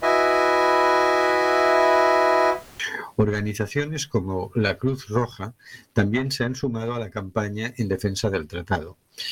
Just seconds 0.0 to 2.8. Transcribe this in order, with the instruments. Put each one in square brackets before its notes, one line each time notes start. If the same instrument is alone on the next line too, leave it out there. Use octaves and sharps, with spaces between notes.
[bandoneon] E4 F#4 B4 D#5 E5 G#5